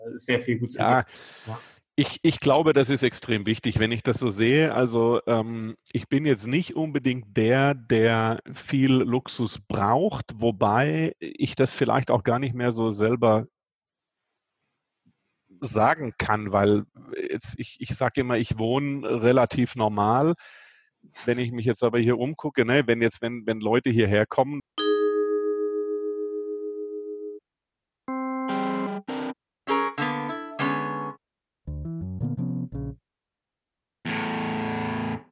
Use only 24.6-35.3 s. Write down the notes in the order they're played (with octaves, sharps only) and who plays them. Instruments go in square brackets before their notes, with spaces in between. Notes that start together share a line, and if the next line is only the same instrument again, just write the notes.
[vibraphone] D#4 G#4
[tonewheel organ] C4
[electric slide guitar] G3 G#4 G5
C4 D4 A#4
[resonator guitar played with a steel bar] F#3 C#4 G#4 A#4
D3 A#3 B3
E4
D3 G#3 B3 C#4
[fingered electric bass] D2
E3
F#2
A#2 D3 A#3 B3
C3 F3 B3 C#4
A#1 C#3
[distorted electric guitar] E2 A2